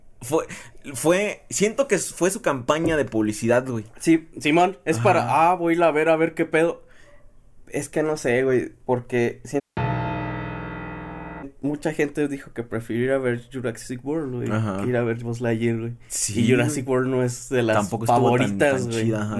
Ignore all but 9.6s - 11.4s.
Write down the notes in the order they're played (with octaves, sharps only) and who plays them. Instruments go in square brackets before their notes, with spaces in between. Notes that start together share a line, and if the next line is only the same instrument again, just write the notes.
[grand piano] E1 B1 A5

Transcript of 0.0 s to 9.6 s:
fue, fue, siento que fue su campaña de publicidad, güey. Sí, Simón, es para, ah, voy a ir a ver a ver qué pedo. Es que no sé, güey, porque